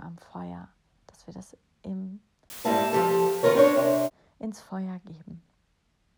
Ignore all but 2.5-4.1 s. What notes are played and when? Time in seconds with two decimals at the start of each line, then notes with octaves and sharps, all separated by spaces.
2.65 G#2 G3 A#3 E4 F5 A5
2.93 F3 G4 A4
3.43 D#3 B3 F4 A#4 C#5
3.55 C4 D4 C#5
3.76 C3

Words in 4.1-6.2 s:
ins Feuer geben